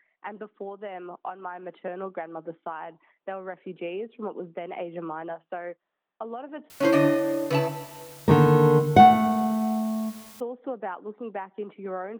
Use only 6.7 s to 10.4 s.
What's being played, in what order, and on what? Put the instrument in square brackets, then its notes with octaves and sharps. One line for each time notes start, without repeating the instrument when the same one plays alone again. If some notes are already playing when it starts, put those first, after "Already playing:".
[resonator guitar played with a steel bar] C#4 D4 C5 [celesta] E4 C#5
[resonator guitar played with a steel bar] D3 D4 D#5
[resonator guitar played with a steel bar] C#3 E4 A5 [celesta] B4
[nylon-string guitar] D3 D#3 A#3
A3 F#5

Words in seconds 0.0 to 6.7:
and before them, on my maternal grandmother's side, they were refugees from what was then Asia Minor. So a lot of it's